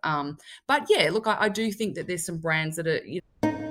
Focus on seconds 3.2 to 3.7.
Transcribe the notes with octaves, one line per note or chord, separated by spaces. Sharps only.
D#4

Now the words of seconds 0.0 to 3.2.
Um, but yeah, look, I, I, do think that there's some brands that are, you